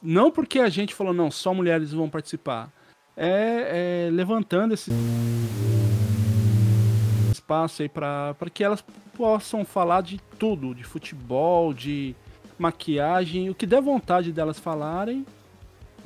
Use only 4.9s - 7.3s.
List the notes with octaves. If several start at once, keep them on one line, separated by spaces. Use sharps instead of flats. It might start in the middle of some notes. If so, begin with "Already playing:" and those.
Already playing: A#2
A2
G2
A2
G2